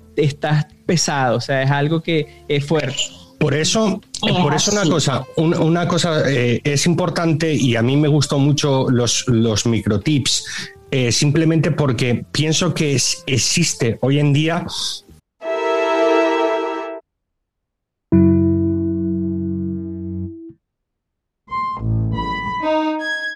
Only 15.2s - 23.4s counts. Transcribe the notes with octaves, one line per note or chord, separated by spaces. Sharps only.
E4 G4 A4 A#4 E5
F#2 C#3 F#3 E4
C6
A1
B5
D#4
G#6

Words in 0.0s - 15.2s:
estás pesado, o sea, es algo que es fuerte. Por eso, Es por eso una cosa, un- una cosa eh, es importante y a mí me gustó mucho los, los microtips, eh, simplemente porque pienso que es- existe hoy en día